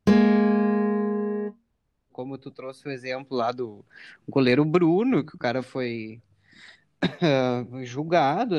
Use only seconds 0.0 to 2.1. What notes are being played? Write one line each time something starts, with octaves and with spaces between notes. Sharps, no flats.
G#3 A#3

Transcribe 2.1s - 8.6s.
como tu trouxe o exemplo lá do goleiro Bruno, que o cara foi julgado,